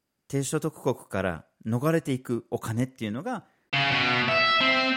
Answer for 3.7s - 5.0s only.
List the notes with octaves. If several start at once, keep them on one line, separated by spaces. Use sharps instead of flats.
C#3
B2
E5
C4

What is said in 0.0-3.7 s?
低所得国から逃れていくお金っていうのが